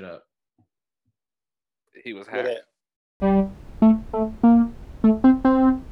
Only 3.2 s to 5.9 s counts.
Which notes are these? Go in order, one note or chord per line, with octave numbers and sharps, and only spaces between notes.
G3
A3
A3
A#3
A3
C4
C4